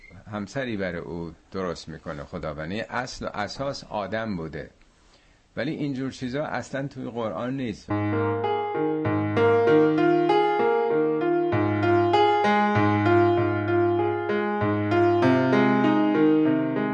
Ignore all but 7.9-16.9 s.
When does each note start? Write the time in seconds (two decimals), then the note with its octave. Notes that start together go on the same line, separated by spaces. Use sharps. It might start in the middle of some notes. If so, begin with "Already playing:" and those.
Already playing: G#2
8.12 A#3
8.44 G#4
8.75 D#3
9.05 G#2
9.37 A#3
9.67 D#3
9.98 F4
10.29 G#4
10.59 A#3
10.90 D#3
11.21 F4
11.52 G#2
11.83 F4
12.13 G#4
12.44 G#3
12.75 G#2
13.06 F4
13.37 G#2
13.68 F4
13.99 G#4
14.29 G#3
14.61 G#2
14.91 F4
15.22 C3
15.52 G#3
15.84 D#4
16.15 D#3
16.45 C3
16.76 G#3